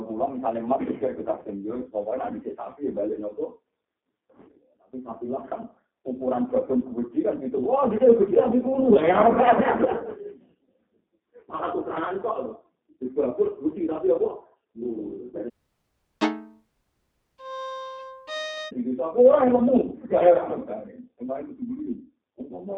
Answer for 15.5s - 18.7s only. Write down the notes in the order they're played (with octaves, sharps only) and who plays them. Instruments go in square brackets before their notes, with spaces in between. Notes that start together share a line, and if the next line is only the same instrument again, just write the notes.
[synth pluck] A3 D#4 G#4 A4 F#5
[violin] C5
D#5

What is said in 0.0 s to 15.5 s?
pulang misalnya mak juga kita senjol, pokoknya nanti sapi balik nopo. Tapi sapi lah kan ukuran jagung gede kan gitu. Wah, dia gede kan dulu ya. Malah tukaran kok loh. Di dapur gede tapi apa? Dari